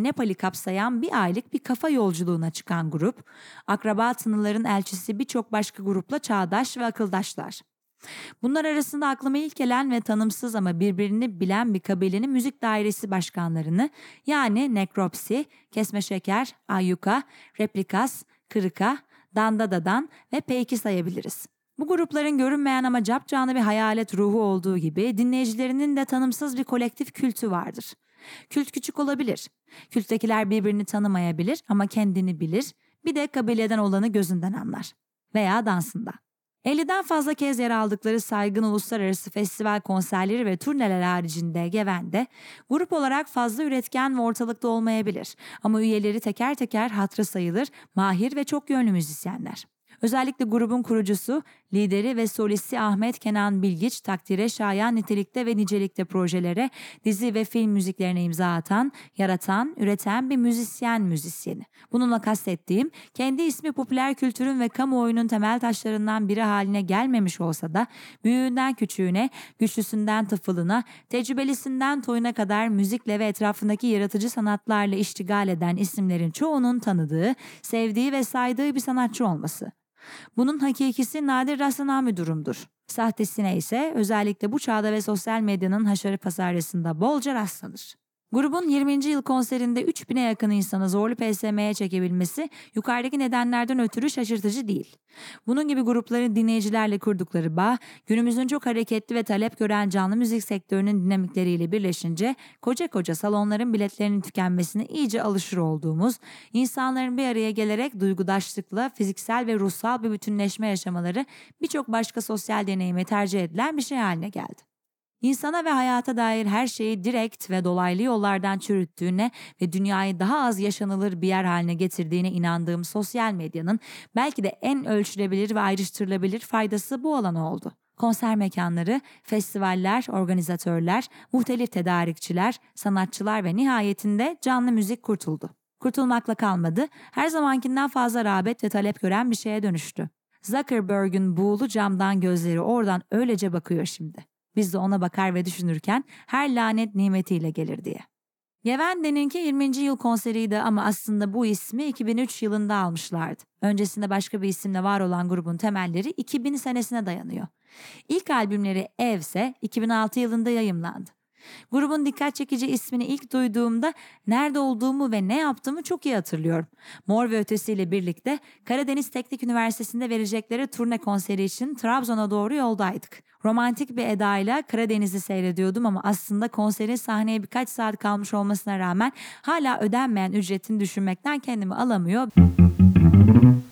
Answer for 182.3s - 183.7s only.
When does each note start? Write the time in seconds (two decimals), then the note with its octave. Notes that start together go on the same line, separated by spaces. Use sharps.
182.37 F2
182.58 F2
182.79 F#2
182.96 F2
183.00 E2
183.13 G2
183.21 G#2
183.28 A2
183.35 A#2
183.42 B2